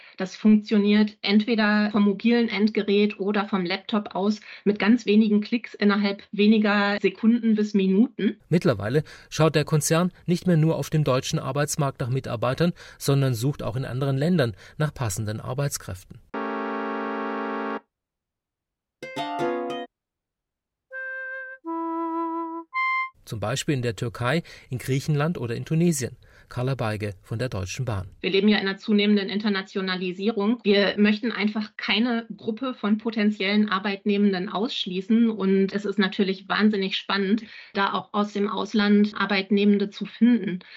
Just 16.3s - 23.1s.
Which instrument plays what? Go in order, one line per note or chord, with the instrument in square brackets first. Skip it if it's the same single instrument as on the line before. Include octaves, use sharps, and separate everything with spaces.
[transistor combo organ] A3 C#4 G4 A#4
[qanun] C5
D4 D#5 F5 F#5
B3 C#4 F4 C#5
D#5
[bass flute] C5
E4
[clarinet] C6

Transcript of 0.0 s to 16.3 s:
Das funktioniert entweder vom mobilen Endgerät oder vom Laptop aus mit ganz wenigen Klicks innerhalb weniger Sekunden bis Minuten. Mittlerweile schaut der Konzern nicht mehr nur auf dem deutschen Arbeitsmarkt nach Mitarbeitern, sondern sucht auch in anderen Ländern nach passenden passenden Arbeitskräften.